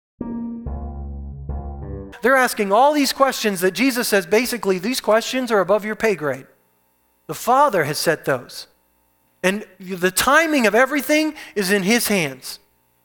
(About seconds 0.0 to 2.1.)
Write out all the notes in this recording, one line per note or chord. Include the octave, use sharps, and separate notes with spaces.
A#3
C#2
C#2
G2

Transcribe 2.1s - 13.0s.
They're asking all these questions that Jesus says basically, these questions are above your pay grade. The Father has set those. And the timing of everything is in His hands.